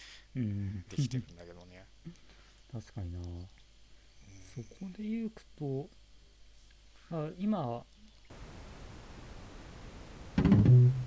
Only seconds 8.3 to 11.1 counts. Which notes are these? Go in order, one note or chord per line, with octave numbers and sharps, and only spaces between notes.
F#2
G3
G#2
D3
B2